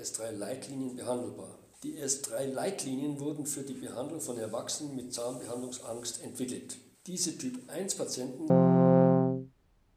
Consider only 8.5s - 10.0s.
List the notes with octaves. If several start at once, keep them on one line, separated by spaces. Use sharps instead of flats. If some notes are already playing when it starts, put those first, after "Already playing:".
Already playing: C3 F3